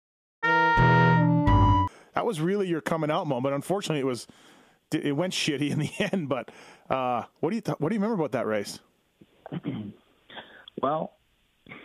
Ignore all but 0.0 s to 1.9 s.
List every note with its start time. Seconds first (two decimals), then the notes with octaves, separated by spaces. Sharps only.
0.44 E3 A#4
0.77 E2 B2 E3
1.17 D4
1.47 G#1 F#2 B5